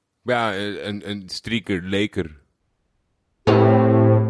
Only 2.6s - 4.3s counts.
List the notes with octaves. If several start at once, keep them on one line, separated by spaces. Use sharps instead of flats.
A2 C4 G4 B4 C#5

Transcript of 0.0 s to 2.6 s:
Ja, een, een strieker leek er